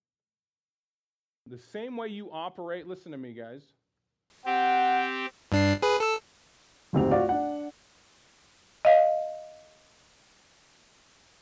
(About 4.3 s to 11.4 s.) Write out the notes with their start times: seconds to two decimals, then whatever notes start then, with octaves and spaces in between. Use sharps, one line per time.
4.46 C4 G4 F#5
5.52 G2 D4 C7
5.82 G#4 B4
6.00 A4 E6
6.93 F1 D2 G#2 C4 G4 F7
7.11 F4 F#4 D5 F5
7.29 D4 F#5
8.85 D#5 F5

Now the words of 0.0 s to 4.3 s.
The same way you operate, listen to me, guys.